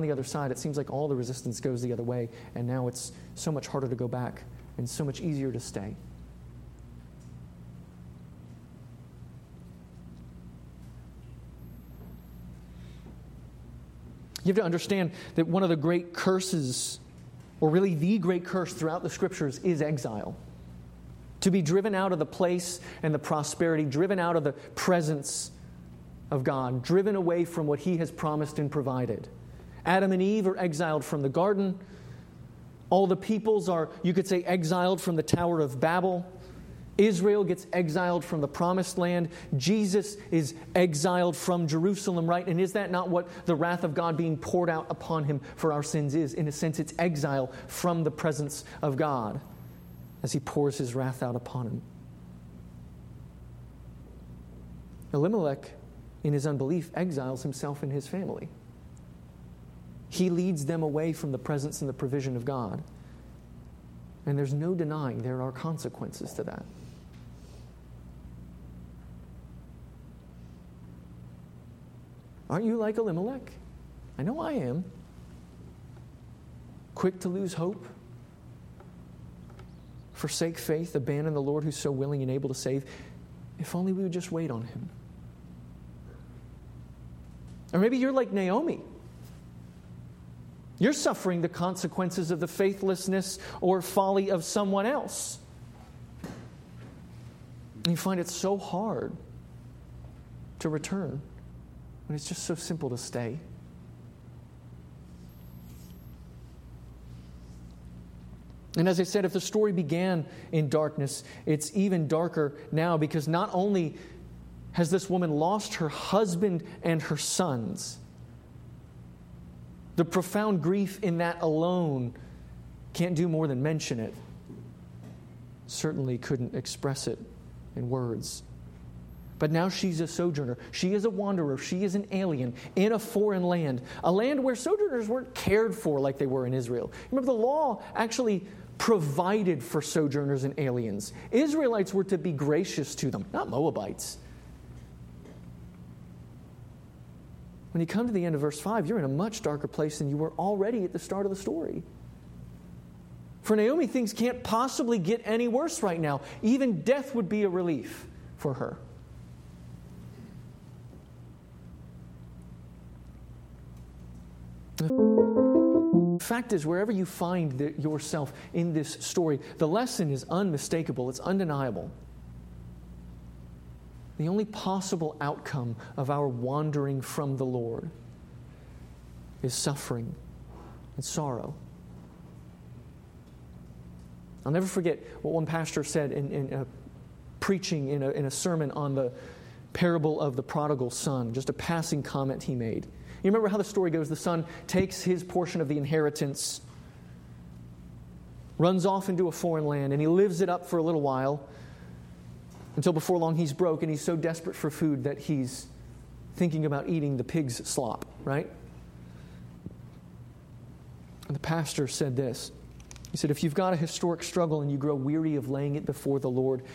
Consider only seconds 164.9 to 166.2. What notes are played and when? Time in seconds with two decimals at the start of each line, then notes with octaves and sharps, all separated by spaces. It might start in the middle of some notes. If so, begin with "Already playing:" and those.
Already playing: C4
164.98 A3
165.18 A#4
165.36 C4
165.54 E4
165.74 E4
165.93 F3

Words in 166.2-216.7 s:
fact is, wherever you find the, yourself in this story, the lesson is unmistakable, it's undeniable. The only possible outcome of our wandering from the Lord is suffering and sorrow. I'll never forget what one pastor said in, in a, preaching in a, in a sermon on the parable of the prodigal son, just a passing comment he made. You remember how the story goes the son takes his portion of the inheritance, runs off into a foreign land, and he lives it up for a little while until before long he's broke and he's so desperate for food that he's thinking about eating the pig's slop, right? And the pastor said this. He said, if you've got a historic struggle and you grow weary of laying it before the Lord,